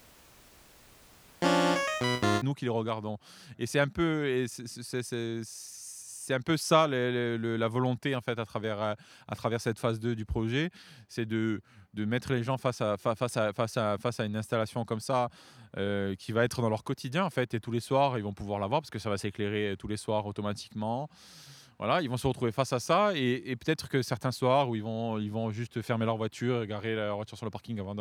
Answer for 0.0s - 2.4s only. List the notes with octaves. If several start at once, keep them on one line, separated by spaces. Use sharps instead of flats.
F3 C#4 D4
C#5
D#5
B2 B5
G#2 F4